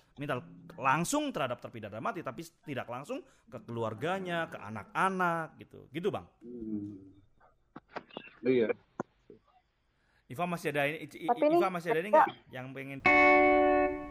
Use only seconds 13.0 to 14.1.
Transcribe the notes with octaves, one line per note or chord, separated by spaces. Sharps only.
D4 F#4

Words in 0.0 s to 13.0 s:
mental langsung terhadap terpidana mati, tapi tidak langsung ke keluarganya, ke anak-anak gitu. Gitu, Bang. Iya. Iva masih ada ini, I- Tapi ini Iva masih ada ini saya- nggak yang pengen